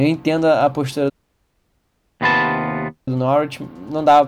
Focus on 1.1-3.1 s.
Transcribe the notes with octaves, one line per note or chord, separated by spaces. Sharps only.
D#2 C3 B3 F4 B4 A5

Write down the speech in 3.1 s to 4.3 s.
do Norwich, não dava